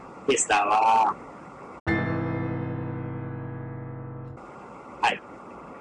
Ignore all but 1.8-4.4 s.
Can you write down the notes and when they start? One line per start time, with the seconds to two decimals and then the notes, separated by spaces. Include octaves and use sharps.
1.87 F1 G#2 E3 A6 C7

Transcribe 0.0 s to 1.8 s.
estaba